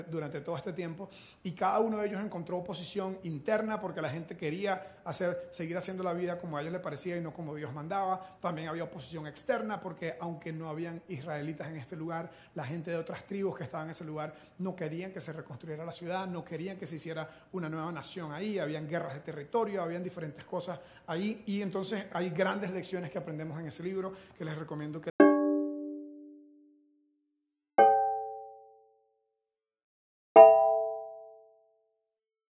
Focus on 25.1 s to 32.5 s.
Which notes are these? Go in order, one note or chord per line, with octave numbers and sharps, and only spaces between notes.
D4 G4 D5
A4 C#5 G5
A4 E5 G5 B5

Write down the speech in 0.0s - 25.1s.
durante todo este tiempo y cada uno de ellos encontró oposición interna porque la gente quería hacer, seguir haciendo la vida como a ellos les parecía y no como Dios mandaba. También había oposición externa porque aunque no habían israelitas en este lugar, la gente de otras tribus que estaban en ese lugar no querían que se reconstruyera la ciudad, no querían que se hiciera una nueva nación ahí, habían guerras de territorio, habían diferentes cosas ahí y entonces hay grandes lecciones que aprendemos en ese libro que les recomiendo que